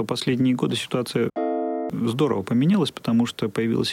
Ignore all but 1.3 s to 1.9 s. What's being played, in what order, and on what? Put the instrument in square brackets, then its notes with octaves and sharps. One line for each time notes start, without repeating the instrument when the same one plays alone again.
[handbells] C4 E4 A4 D#5 F5